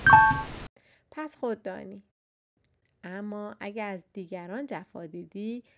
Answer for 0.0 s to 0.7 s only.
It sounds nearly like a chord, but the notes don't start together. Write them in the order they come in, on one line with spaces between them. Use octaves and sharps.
G6 C#6 A5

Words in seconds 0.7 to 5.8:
پس خوددانی. اما اگه از دیگران جفا دیدی